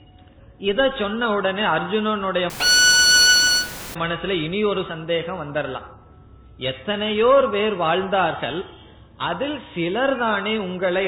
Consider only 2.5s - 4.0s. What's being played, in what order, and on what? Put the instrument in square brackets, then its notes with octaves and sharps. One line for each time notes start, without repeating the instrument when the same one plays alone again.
[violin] F#6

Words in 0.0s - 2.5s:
இத சொன்ன உடனே அர்ஜுனனுடைய